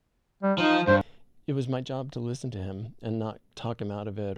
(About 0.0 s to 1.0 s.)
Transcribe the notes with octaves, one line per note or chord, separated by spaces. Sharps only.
G3
F3 D#4
G2 C5